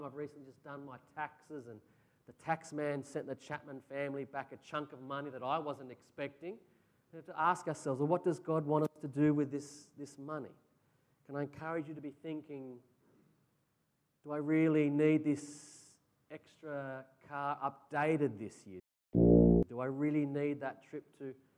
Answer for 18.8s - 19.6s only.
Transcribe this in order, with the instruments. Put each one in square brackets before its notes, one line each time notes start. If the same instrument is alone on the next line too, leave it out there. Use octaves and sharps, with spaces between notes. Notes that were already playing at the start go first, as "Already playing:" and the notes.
[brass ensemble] A#1